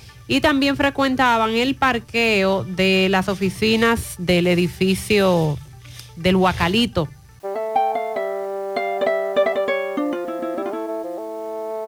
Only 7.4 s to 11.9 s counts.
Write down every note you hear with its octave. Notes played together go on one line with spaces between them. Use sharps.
G3
A3 E5
G5
F5
G3 E5
F5
D5
E5
D5
E5
D5
C#5
F3 D4
F4
E4
E4
G3 E4
F4
A3 E4
A3
F3
A3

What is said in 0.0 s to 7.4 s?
y también frecuentaban el parqueo de las oficinas del edificio del Huacalito